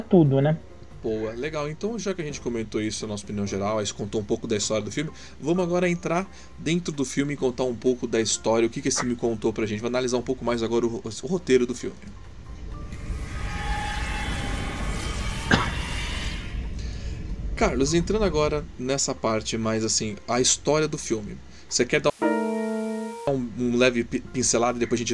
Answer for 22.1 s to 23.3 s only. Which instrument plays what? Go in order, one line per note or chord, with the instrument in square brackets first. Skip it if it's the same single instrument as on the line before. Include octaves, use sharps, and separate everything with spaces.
[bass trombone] A3 [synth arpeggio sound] D#4 E4 D5 [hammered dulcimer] A#4